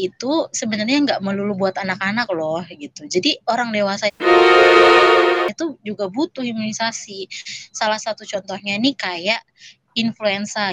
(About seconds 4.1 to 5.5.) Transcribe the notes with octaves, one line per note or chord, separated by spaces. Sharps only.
F4 F#4 A4 A#4 C5 D#5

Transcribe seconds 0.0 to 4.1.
itu sebenarnya nggak melulu buat anak-anak loh gitu. Jadi orang dewasa